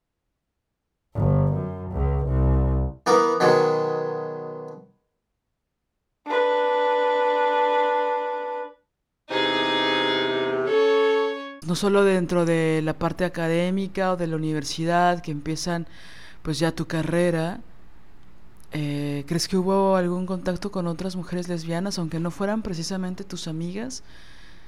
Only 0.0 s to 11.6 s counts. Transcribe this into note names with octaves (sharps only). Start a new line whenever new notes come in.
G1
F#2
C#2
C2
E3 B3 A#4
B2 D#3 F#3 G#3
D4 B4
E2 C3 D#4 G#4
C#4 A4 C#5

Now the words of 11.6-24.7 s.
no solo dentro de la parte académica o de la universidad, que empiezan pues ya tu carrera, eh, ¿crees que hubo algún contacto con otras mujeres lesbianas, aunque no fueran precisamente tus amigas?